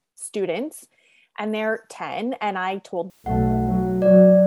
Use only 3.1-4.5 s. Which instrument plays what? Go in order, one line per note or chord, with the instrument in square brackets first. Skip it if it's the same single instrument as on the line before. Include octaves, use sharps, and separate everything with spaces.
[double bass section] B1 A3 [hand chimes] F#5
[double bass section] F#3
[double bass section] F#3 [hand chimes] D5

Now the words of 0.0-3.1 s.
students and they're 10 and i told